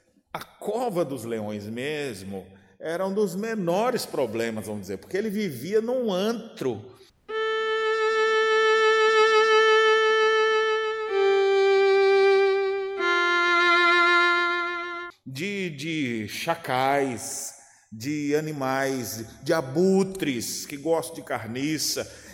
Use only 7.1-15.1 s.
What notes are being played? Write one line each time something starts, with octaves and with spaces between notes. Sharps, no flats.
A4
G4
F4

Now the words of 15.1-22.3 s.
de, de chacais, de animais, de abutres que gostam de carniça.